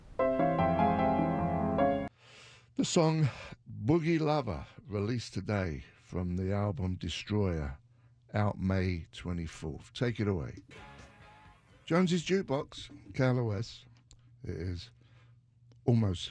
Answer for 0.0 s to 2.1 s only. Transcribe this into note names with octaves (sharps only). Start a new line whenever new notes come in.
C3 C5 E5
E3 C#5 F5
F2 E5 G5
G#3 F5 G#5
C3 E5 G5
E3
F2
G#3
C#3 C#5 F5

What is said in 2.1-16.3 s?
The song Boogie Lover, released today from the album Destroyer, out May 24th. Take it away. Jonesy's Jukebox, KLOS. It is almost